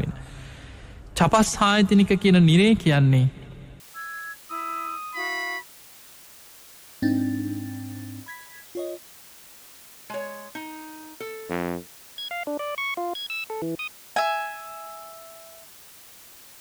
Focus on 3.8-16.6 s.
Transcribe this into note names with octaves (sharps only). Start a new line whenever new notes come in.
E6 G#6
E4 B5 D#6 E6
E4 F#4 F5 B5
G#2 C4 D4 D#4 G5 A6
B5 G#6 B6
F4 C#5 D#5
G#3 C#5
D#4
A4
F2
G#6
F5
D4
D5
C#6
F4
G#6
E6
A4
E3
D#6
E5 G#5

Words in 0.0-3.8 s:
වෙන. චපස් ආයතනික කියන නිරේ කියන්නේ